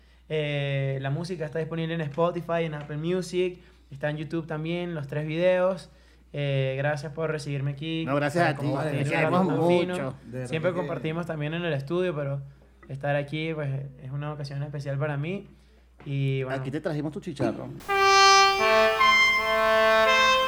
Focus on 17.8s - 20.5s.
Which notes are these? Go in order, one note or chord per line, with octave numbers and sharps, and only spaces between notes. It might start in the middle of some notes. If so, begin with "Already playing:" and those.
G4
A3
C6
A3
C5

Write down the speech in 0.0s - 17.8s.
Eh, la música está disponible en Spotify, en Apple Music. Está en YouTube también, los tres videos. Eh, gracias por recibirme aquí. No, gracias a ti. mucho. Siempre compartimos también en el estudio, pero estar aquí pues, es una ocasión especial para mí. Y bueno, Aquí te trajimos tu chicharro.